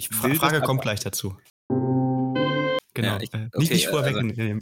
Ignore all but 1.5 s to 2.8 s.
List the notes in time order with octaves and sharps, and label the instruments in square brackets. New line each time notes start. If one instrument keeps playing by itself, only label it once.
[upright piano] C3
[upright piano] D3 [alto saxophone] C5